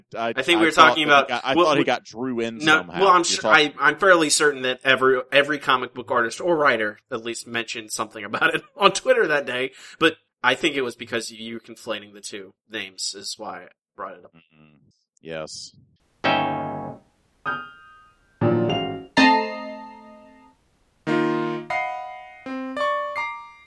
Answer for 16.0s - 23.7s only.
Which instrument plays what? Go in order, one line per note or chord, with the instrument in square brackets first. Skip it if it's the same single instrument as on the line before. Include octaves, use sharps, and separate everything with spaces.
[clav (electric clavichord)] G1 D#2 C#4 D#4 E5 G5
[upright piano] D#6 F6 G6
A#2 D#3 F3 F#3 D4
A1 G#2 F#4 F5 F7
[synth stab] A3 C4 D#5 A5 A#5 C7
[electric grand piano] D#3 A#3 D#4 F4
D#5 F5 F#5 B5 C7
C4
D5 C#6
A#5 D6 C7